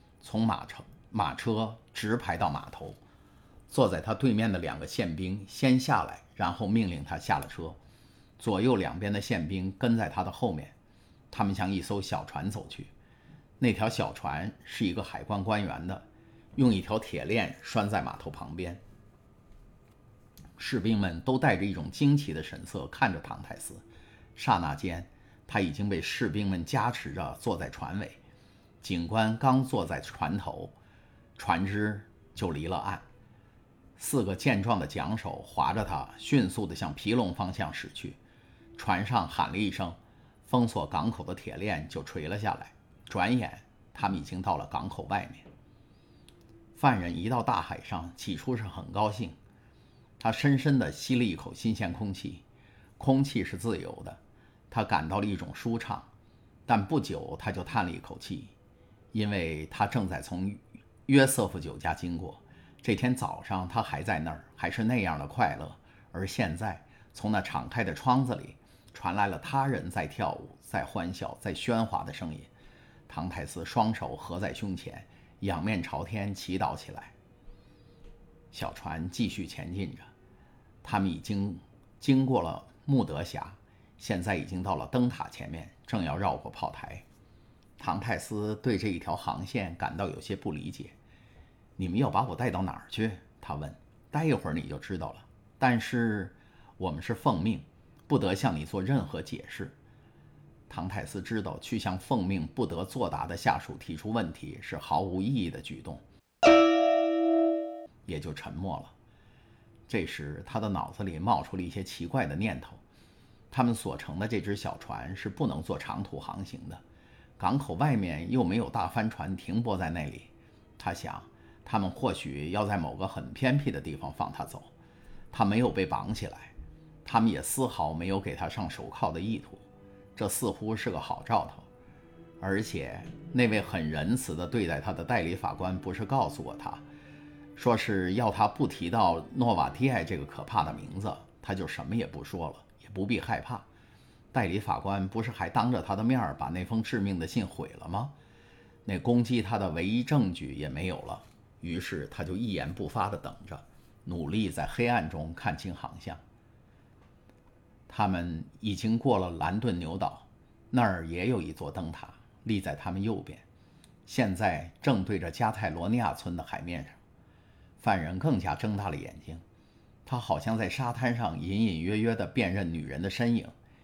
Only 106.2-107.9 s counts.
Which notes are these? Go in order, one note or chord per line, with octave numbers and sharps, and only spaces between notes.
E4 D5 E5 F5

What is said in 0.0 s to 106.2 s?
从马车马车直排到码头。坐在他对面的两个宪兵先下来，然后命令他下了车。左右两边的宪兵跟在他的后面。他们向一艘小船走去，那条小船是一个海关官员的，用一条铁链拴在码头旁边。士兵们都带着一种惊奇的神色看着唐泰斯。刹那间，他已经被士兵们加持着坐在船尾。警官刚坐在船头，船只就离了岸。四个健壮的桨手划着它，迅速地向皮隆方向驶去。船上喊了一声，封锁港口的铁链就垂了下来。转眼，他们已经到了港口外面。犯人一到大海上，起初是很高兴，他深深地吸了一口新鲜空气，空气是自由的。他感到了一种舒畅，但不久他就叹了一口气，因为他正在从约瑟夫酒家经过。这天早上他还在那儿，还是那样的快乐。而现在，从那敞开的窗子里传来了他人在跳舞、在欢笑、在喧哗的声音。唐泰斯双手合在胸前，仰面朝天祈祷起来。小船继续前进着，他们已经经过了穆德峡。现在已经到了灯塔前面，正要绕过炮台。唐泰斯对这一条航线感到有些不理解。你们要把我带到哪儿去？他问。待一会儿你就知道了。但是我们是奉命，不得向你做任何解释。唐泰斯知道去向奉命不得作答的下属提出问题是毫无意义的举动，